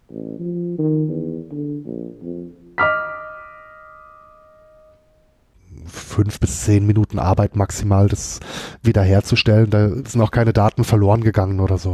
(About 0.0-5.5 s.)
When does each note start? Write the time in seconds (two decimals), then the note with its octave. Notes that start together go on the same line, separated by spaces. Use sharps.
0.10 A1
0.39 F3
0.78 D#3
1.09 E2
1.51 D3
1.85 A#1
2.22 F2
2.78 D#5 D6 F6 B6